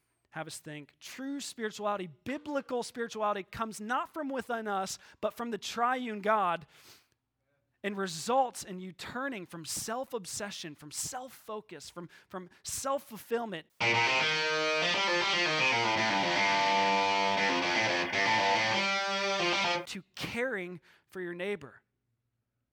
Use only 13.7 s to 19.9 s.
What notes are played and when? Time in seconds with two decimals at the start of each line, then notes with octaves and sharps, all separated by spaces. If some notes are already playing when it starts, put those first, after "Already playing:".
13.81 A#2
13.94 A#2
14.07 C3
14.19 D#3
14.82 F3
14.95 G3
15.08 F3
15.21 G3
15.33 F3
15.46 D#3
15.59 C3
15.72 A#2
15.84 A2
15.97 A2
16.10 G2
16.23 F2
16.35 G2
17.37 G2
17.49 F2
17.62 F2
17.75 A2
17.87 F2
18.13 G2
18.25 A2
18.38 G2
18.55 A2
18.72 G3
19.40 F3
19.53 G3
19.65 F3